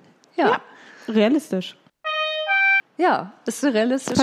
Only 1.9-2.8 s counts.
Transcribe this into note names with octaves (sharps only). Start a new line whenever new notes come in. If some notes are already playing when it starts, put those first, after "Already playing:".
D#5
G5